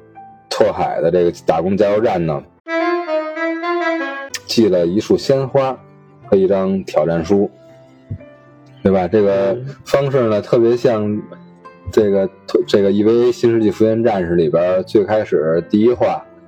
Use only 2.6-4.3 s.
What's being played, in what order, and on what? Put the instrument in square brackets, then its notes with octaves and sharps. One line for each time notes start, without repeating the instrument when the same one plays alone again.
[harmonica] E4
F4
D#4
E4
F4
E4
C#4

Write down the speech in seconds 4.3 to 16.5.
寄了一束鲜花和一张挑战书，对吧？这个方式呢，特别像这个 这个 EVA 新世纪福音战士里边最开始第一话，